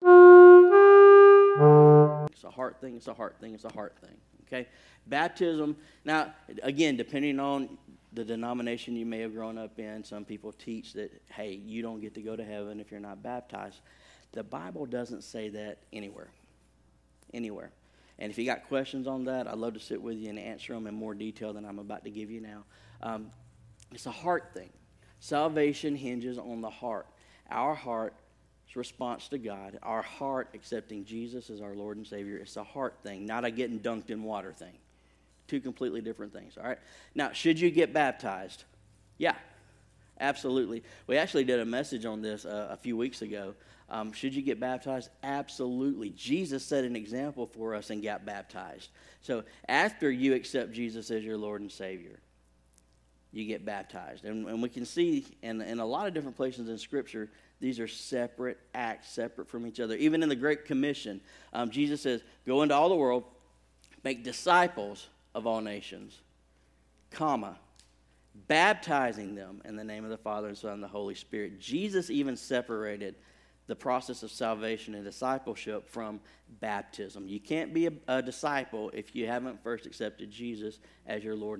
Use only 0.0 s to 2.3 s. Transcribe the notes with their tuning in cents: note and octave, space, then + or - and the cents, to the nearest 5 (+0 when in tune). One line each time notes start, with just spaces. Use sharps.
F4 +40
G4 +35
D3 +30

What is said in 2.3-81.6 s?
It's a heart thing. It's a heart thing. It's a heart thing. Okay? Baptism, now, again, depending on the denomination you may have grown up in, some people teach that, hey, you don't get to go to heaven if you're not baptized. The Bible doesn't say that anywhere. Anywhere. And if you got questions on that, I'd love to sit with you and answer them in more detail than I'm about to give you now. Um, it's a heart thing. Salvation hinges on the heart. Our heart's response to God, our heart accepting Jesus as our Lord and Savior, it's a heart thing, not a getting dunked in water thing. Two completely different things, all right? Now, should you get baptized? Yeah, absolutely. We actually did a message on this uh, a few weeks ago. Um, should you get baptized? Absolutely. Jesus set an example for us and got baptized. So after you accept Jesus as your Lord and Savior, you get baptized. And, and we can see in, in a lot of different places in Scripture, these are separate acts, separate from each other. Even in the Great Commission, um, Jesus says, Go into all the world, make disciples of all nations, comma, baptizing them in the name of the Father and Son and the Holy Spirit. Jesus even separated the process of salvation and discipleship from baptism. You can't be a, a, disciple if you haven't first accepted Jesus as your Lord